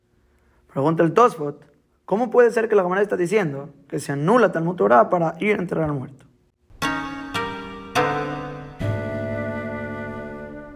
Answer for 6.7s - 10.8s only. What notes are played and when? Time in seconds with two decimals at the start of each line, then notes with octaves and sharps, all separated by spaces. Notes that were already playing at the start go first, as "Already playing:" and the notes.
6.82 C#4 D#4 C#5
7.34 G3 A#4
7.95 D3 B3 C4 D#4
8.80 D2 G#2 A#3 D4 E5